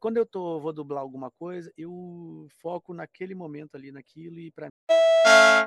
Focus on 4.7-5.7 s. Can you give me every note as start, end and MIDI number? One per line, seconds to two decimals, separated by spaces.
4.90 5.59 76
5.25 5.60 57
5.25 5.60 61
5.25 5.60 77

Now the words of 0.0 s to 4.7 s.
quando eu tô, vou dublar alguma coisa, eu foco naquele momento ali, naquilo, e para